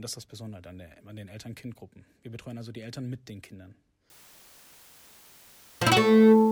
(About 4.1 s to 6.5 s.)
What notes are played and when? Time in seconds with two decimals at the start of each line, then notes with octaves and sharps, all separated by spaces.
5.81 F3
5.87 E4
5.92 F#4
5.97 A3